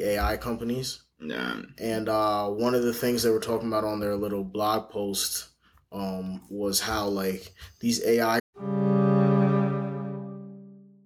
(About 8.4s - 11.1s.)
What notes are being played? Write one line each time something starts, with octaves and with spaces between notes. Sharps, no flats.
C#3 G3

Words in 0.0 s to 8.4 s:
AI companies yeah, and uh, one of the things they were talking about on their little blog post um, was how like these AI